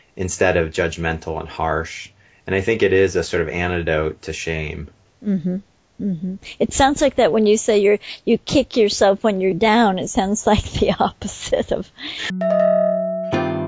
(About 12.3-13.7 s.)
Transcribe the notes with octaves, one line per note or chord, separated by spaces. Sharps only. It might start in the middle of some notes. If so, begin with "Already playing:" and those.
Already playing: F#3
E5
D#5
E5
G2 D#3 G3 C4 F4